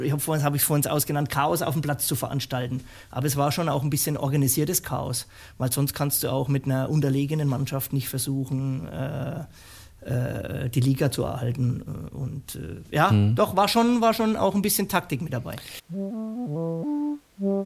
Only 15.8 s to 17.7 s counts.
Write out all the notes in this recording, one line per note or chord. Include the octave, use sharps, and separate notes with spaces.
E3
G3
B3
A3
B3
D3
E3
D4
G3